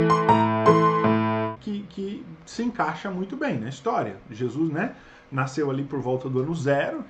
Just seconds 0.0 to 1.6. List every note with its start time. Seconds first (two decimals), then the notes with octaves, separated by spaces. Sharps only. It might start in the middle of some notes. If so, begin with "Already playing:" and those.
Already playing: E3 A3
0.10 C6
0.28 A2 A#5
0.66 E3 A3 C6
1.04 A2